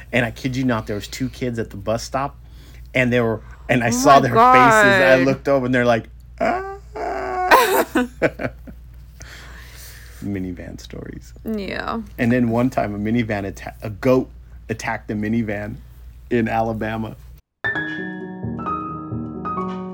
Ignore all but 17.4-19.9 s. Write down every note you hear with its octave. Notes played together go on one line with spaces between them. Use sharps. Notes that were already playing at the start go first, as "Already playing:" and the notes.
A6
D#3 G#6
F#3
F#3
D#2
E6
D#3 D#6
D#3
D#2
F#3
D#6
F#3 C#6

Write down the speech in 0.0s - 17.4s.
And I kid you not, there was two kids at the bus stop, and they were, and I saw my their faces. I looked over, and they're like, ah. minivan stories. yeah. And then one time, a minivan atta- a goat attacked a minivan in Alabama.